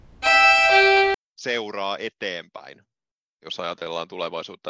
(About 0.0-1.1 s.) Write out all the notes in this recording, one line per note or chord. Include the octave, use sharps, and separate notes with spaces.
E5 G5
G4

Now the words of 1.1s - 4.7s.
seuraa eteenpäin, jos ajatellaan tulevaisuutta.